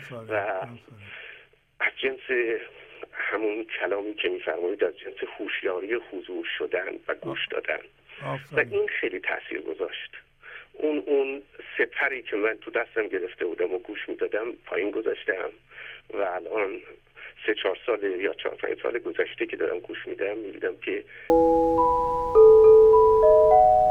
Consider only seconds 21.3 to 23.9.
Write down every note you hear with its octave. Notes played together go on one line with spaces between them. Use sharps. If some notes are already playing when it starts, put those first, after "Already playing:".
Already playing: E4 B4 G#5
G#5
B5
B5
A4
A4
B5
D#5
F#5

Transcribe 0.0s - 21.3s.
و از جنس همون کلامی که میفرمایید از جنس هوشیاری حضور شدن و گوش دادن. و این خیلی تاثیر گذاشت. اون اون سپری که من تو دستم گرفته بودم و گوش می‌دادم پایین گذاشتم. و الان سه چهار سال یا چهار پنج سال گذشته که دارم گوش میدم می‌بینم که